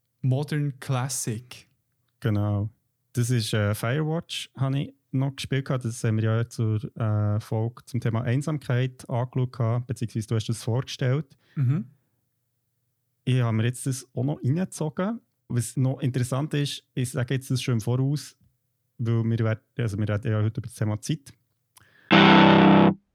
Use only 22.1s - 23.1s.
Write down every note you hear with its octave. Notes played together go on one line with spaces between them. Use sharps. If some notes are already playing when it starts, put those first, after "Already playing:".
G2 E3